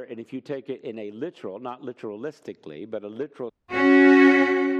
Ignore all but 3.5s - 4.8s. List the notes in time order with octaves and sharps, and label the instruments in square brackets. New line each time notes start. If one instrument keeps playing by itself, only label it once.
[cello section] C#4 F#4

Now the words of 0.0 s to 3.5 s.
and if you take it in a literal, not literalistically, but a literal